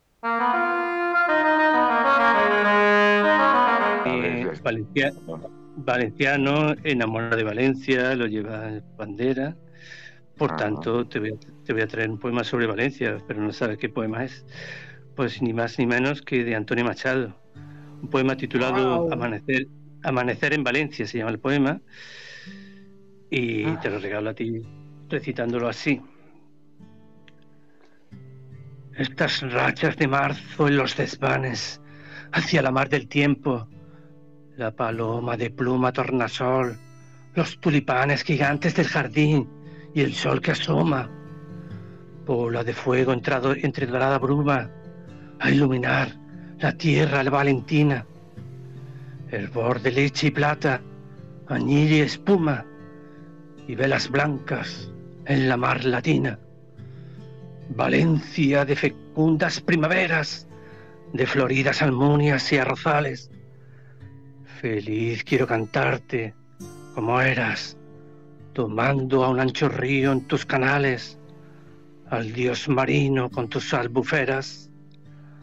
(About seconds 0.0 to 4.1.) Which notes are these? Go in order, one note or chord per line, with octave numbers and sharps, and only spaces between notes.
A#3
B3
F4
F4
D#4
D#4
D#4
B3
A#3
C#4
A#3
G#3
G#3
G#3
D#4
C#4
B3
A#3
G#3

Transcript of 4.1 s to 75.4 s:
es valenciano, enamorado de Valencia, lo lleva en bandera. Por tanto, te voy, a, te voy, a, traer un poema sobre Valencia, pero no sabes qué poema es. Pues ni más ni menos que de Antonio Machado. Un poema titulado Amanecer, Amanecer en Valencia se llama el poema. Y te lo regalo a ti recitándolo así. Estas rachas de marzo en los desvanes, hacia la mar del tiempo, la paloma de pluma tornasol, los tulipanes gigantes del jardín y el sol que asoma, bola de fuego entrado entre dorada bruma, a iluminar la tierra la valentina, hervor de leche y plata, añil y espuma, y velas blancas en la mar latina. Valencia de fecundas primaveras, de floridas almunias y arrozales. Feliz quiero cantarte como eras, tomando a un ancho río en tus canales, al dios marino con tus albuferas,